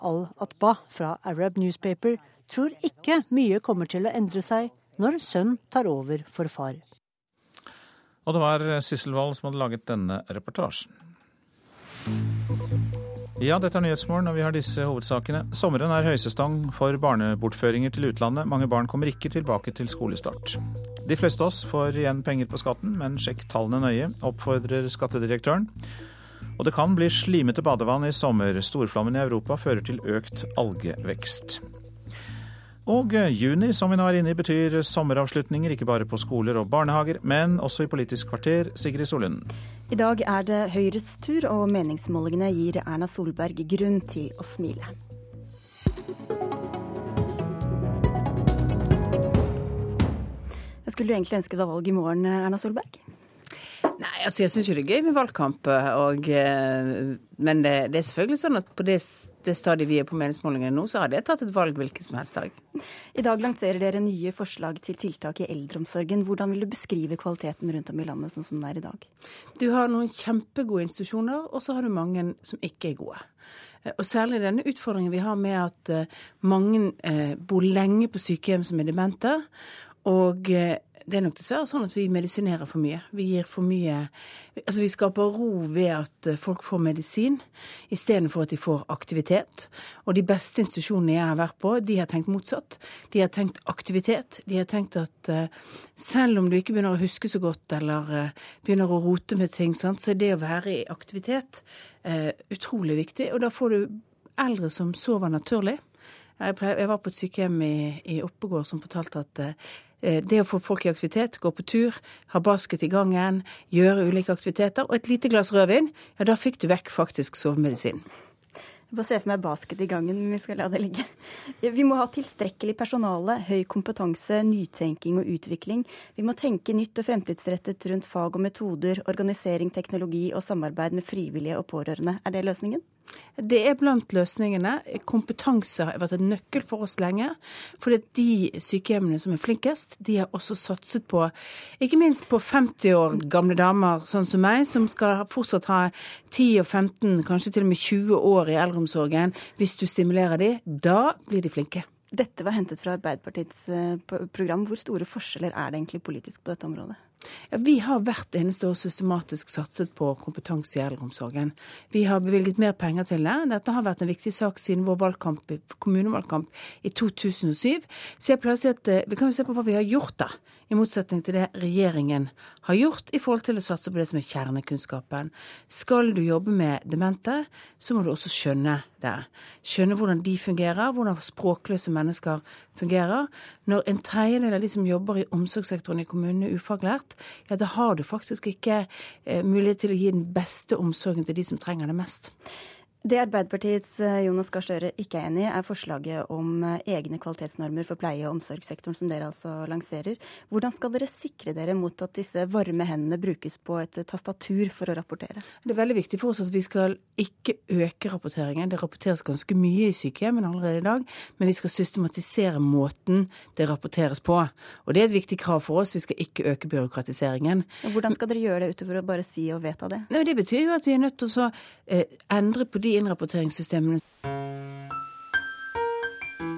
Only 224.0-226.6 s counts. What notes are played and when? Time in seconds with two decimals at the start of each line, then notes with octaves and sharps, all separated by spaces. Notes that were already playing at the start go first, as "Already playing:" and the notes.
224.24 C#3
224.91 E6
225.34 G6
225.75 A#4
226.03 G6
226.22 D7
226.40 E3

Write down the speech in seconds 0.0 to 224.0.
al-Atba fra Arab Newspaper tror ikke mye kommer til å endre seg når sønn tar over for far. Og det var Sissel Wold som hadde laget denne reportasjen. Ja, dette er Nyhetsmorgen, og vi har disse hovedsakene. Sommeren er høysesong for barnebortføringer til utlandet. Mange barn kommer ikke tilbake til skolestart. De fleste av oss får igjen penger på skatten, men sjekk tallene nøye, oppfordrer skattedirektøren. Og det kan bli slimete badevann i sommer. Storflammen i Europa fører til økt algevekst. Og juni, som vi nå er inne i, betyr sommeravslutninger ikke bare på skoler og barnehager, men også i Politisk kvarter. Sigrid Solund. I dag er det Høyres tur, og meningsmålingene gir Erna Solberg grunn til å smile. Skulle du egentlig ønske det var valg i morgen, Erna Solberg? Nei, altså jeg syns jo det er gøy med valgkamp. Og, men det, det, er selvfølgelig sånn at på det, det stadiet vi er på meningsmålingene nå, så hadde jeg tatt et valg hvilken som helst dag. I dag lanserer dere nye forslag til tiltak i eldreomsorgen. Hvordan vil du beskrive kvaliteten rundt om i landet sånn som den er i dag? Du har noen kjempegode institusjoner, og så har du mange som ikke er gode. Og særlig denne utfordringen vi har med at mange bor lenge på sykehjem som er demente. Og det er nok dessverre sånn at vi medisinerer for mye. Vi gir for mye Altså vi skaper ro ved at folk får medisin istedenfor at de får aktivitet. Og de beste institusjonene jeg har vært på, de har tenkt motsatt. De har tenkt aktivitet. De har tenkt at uh, selv om du ikke begynner å huske så godt eller begynner å rote med ting, sant, så er det å være i aktivitet utrolig viktig. Og da får du eldre som sover naturlig. Jeg var på et sykehjem i, i Oppegård som fortalte at det å få folk i aktivitet, gå på tur, ha basket i gangen, gjøre ulike aktiviteter, og et lite glass rødvin, ja, da fikk du vekk faktisk sovemedisin. Jeg bare ser for meg basket i gangen, men vi skal la det ligge. Vi må ha tilstrekkelig personale, høy kompetanse, nytenking og utvikling. Vi må tenke nytt og fremtidsrettet rundt fag og metoder, organisering, teknologi og samarbeid med frivillige og pårørende. Er det løsningen? Det er blant løsningene. Kompetanse har vært en nøkkel for oss lenge. For de sykehjemmene som er flinkest, de har også satset på ikke minst på 50 år gamle damer sånn som meg, som skal fortsatt ha 10 og 15, kanskje til og med 20 år i eldreomsorgen. Hvis du stimulerer de, da blir de flinke. Dette var hentet fra Arbeiderpartiets program. Hvor store forskjeller er det egentlig politisk på dette området? Ja, vi har hvert eneste år systematisk satset på kompetanse i eldreomsorgen. Vi har bevilget mer penger til det. Dette har vært en viktig sak siden vår valgkamp, kommunevalgkamp i 2007. Så jeg pleier å si at vi kan jo se på hva vi har gjort, da. I motsetning til det regjeringen har gjort i forhold til å satse på det som er kjernekunnskapen. Skal du jobbe med demente, så må du også skjønne det. Skjønne hvordan de fungerer, hvordan språkløse mennesker fungerer. Når en tredjedel av de som jobber i omsorgssektoren i kommunene er ufaglært, ja, da har du faktisk ikke eh, mulighet til å gi den beste omsorgen til de som trenger det mest. Det Arbeiderpartiets eh, Jonas Gahr Støre ikke er enig i, er forslaget om eh, egne kvalitetsnormer for pleie- og omsorgssektoren, som dere altså lanserer. Hvordan skal dere sikre dere mot at disse varme hendene brukes på et tastatur for å rapportere? Det er veldig viktig for oss at vi skal ikke øke rapporteringen. Det rapporteres ganske mye i sykehjemmene allerede i dag, men vi skal systematisere måten det rapporteres på. Og det er et viktig krav for oss. Vi skal ikke øke byråkratiseringen. Hvordan skal dere gjøre det utover å bare si og vedta det? Nei, det betyr jo at vi er nødt til å eh, endre på de innrapporteringssystemene